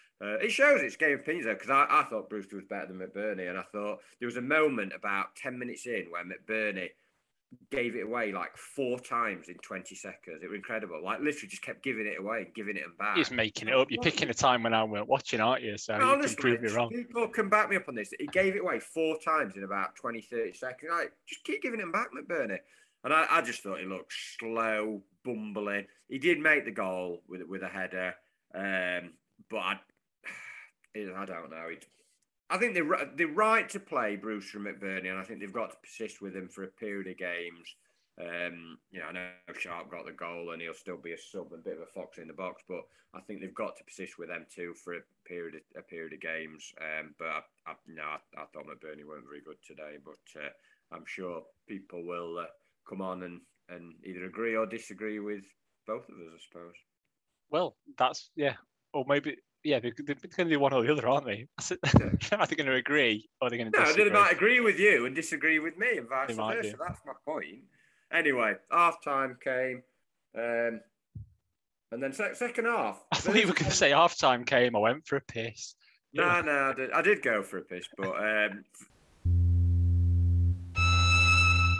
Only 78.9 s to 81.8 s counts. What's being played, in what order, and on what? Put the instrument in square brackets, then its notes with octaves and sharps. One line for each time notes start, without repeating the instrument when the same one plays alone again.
[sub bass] F2
[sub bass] F2 [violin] E6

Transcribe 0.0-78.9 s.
Uh, it shows its game opinions though, because I, I thought Brewster was better than McBurnie, and I thought there was a moment about ten minutes in where McBurnie gave it away like four times in 20 seconds. It was incredible. Like literally just kept giving it away and giving it and back. He's making it up. You're picking a time when I weren't watching, aren't you? So you can prove me wrong. People can back me up on this. He gave it away four times in about 20, 30 seconds. Like, just keep giving it back, McBurnie. And I, I just thought he looked slow, bumbling. He did make the goal with with a header, um, but I, I don't know. He, I think they're, they're right to play Brewster and McBurnie, and I think they've got to persist with him for a period of games. Um, you know, I know Sharp got the goal and he'll still be a sub and a bit of a fox in the box, but I think they've got to persist with them too for a period of, a period of games. Um, but I, I, know, I, I thought McBurnie weren't very good today, but uh, I'm sure people will uh, come on and, and either agree or disagree with both of us, I suppose. Well, that's yeah, or maybe yeah, they're, they're going to do one or the other, aren't they? Are they going to agree or are they going to? No, disagree? they might agree with you and disagree with me, and vice versa. That's my point. Anyway, half time came, um, and then se- second half. I thought you were going to say half time came. I went for a piss. No, no, I did, I did go for a piss, but um,